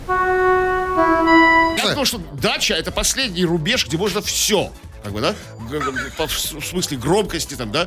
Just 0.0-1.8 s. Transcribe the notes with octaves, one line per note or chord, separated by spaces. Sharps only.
F#4
E4
B5